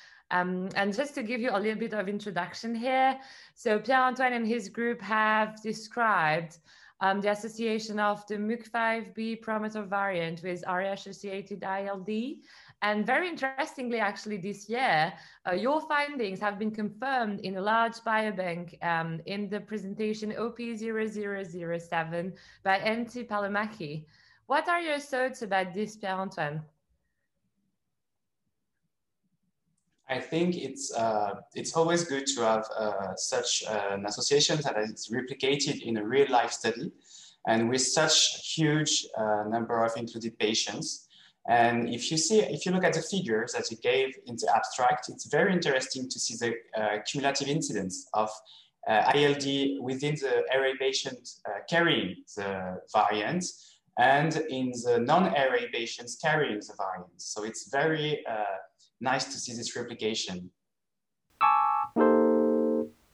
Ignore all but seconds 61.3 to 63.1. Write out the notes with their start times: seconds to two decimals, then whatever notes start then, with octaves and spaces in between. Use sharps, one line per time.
61.41 G#5 A5 C#6 D6 E6
61.96 A#3 D#4 G4 A4 C5